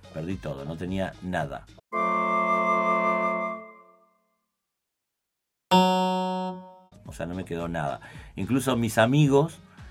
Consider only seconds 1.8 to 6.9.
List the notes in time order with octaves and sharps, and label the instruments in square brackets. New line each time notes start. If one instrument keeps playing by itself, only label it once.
[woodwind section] F2 F#3 A3 C6 D6
[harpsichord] F#3